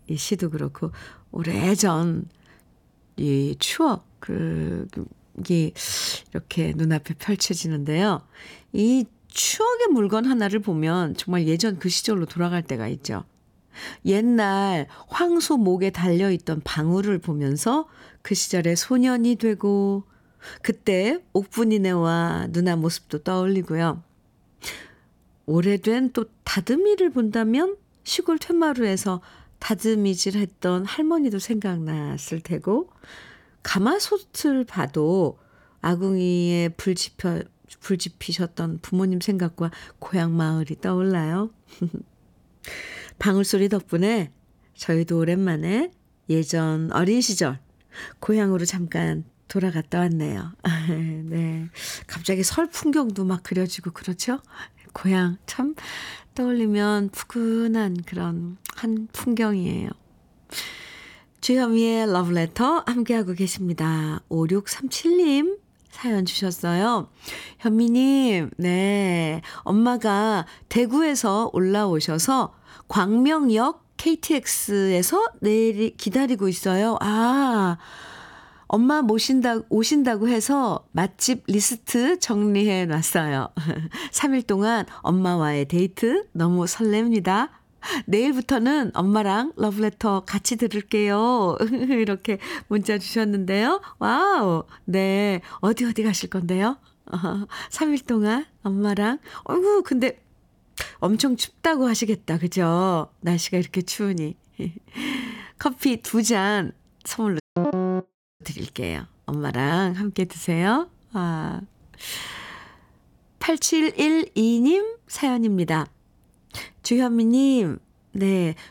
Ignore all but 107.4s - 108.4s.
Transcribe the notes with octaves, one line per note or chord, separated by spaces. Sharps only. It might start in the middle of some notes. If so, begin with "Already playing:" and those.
F3
D4
F#3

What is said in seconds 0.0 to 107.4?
이 시도 그렇고 오래전 이 추억 그 이게 이렇게 눈앞에 펼쳐지는데요. 이 추억의 물건 하나를 보면 정말 예전 그 시절로 돌아갈 때가 있죠. 옛날 황소 목에 달려있던 방울을 보면서 그 시절의 소년이 되고 그때 옥분이네와 누나 모습도 떠올리고요. 오래된 또 다듬이를 본다면 시골 퇴마루에서 다듬이질 했던 할머니도 생각났을 테고 가마솥을 봐도 아궁이에 불 지펴 불 지피셨던 부모님 생각과 고향 마을이 떠올라요. 방울소리 덕분에 저희도 오랜만에 예전 어린 시절 고향으로 잠깐 돌아갔다 왔네요. 네. 갑자기 설 풍경도 막 그려지고 그렇죠? 고향 참 떠올리면 푸근한 그런 한 풍경이에요. 주현미의 러브레터 함께하고 계십니다. 5637님 사연 주셨어요. 현미님, 네. 엄마가 대구에서 올라오셔서 광명역 KTX에서 내일 기다리고 있어요. 아, 엄마 모신다, 오신다고 해서 맛집 리스트 정리해 놨어요. 3일 동안 엄마와의 데이트 너무 설렙니다. 내일부터는 엄마랑 러브레터 같이 들을게요. 이렇게 문자 주셨는데요. 와우. 네. 어디 어디 가실 건데요? 어, 3일 동안 엄마랑. 어이구, 근데 엄청 춥다고 하시겠다. 그죠? 날씨가 이렇게 추우니. 커피 두잔 선물로